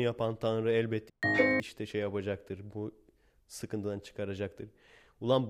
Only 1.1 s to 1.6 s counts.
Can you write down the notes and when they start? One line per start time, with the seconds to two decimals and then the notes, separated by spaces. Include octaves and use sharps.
1.23 G#1 A#6
1.38 C4 C#7